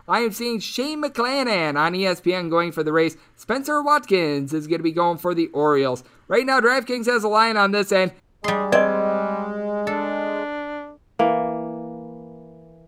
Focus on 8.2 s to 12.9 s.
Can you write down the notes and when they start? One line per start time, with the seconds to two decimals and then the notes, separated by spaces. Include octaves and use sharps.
8.44 G3 G#3 G#4 C6
8.72 G3 C4 D5 D#5
9.87 D4 A4
11.19 E3 A#3